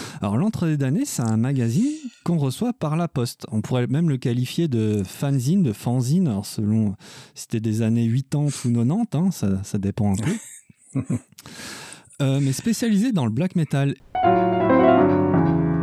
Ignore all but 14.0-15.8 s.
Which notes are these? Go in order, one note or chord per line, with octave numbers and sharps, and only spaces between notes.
F#5
A2 F#3 F4 F5
F5
A2 F#3 E4 E5
C4 C5
F#4 F#5
E5
F4 F5
G2 D3 F#3
E2 C#3 E3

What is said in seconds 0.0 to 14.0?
Alors l'entre des damnés, c'est un magazine qu'on reçoit par la poste. On pourrait même le qualifier de fanzine, de fanzine, alors selon si c'était des années 80 ou 90, hein, ça, ça dépend un peu. Euh, mais spécialisé dans le black metal.